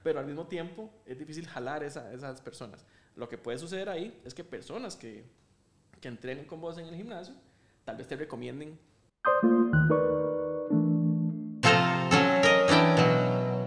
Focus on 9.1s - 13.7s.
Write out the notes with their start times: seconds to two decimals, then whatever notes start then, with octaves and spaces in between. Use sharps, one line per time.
9.25 C5 D5 C6 D#6 G6
9.43 A3 A#3 F4
9.73 D#2 D#3 F#6
9.90 D#4 A#4 B4 D5 C#6
10.70 E3 A3 D4
11.63 C3 F3 F4 A4 C5 A#5
12.11 F#3 C#4 A4
12.43 A#4 D#5
12.68 E3 C#4 D4 E4 G5
12.97 B2 F#3